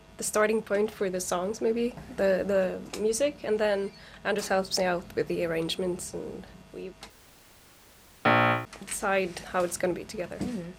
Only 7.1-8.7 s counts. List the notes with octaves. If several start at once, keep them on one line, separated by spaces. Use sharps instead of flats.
A#1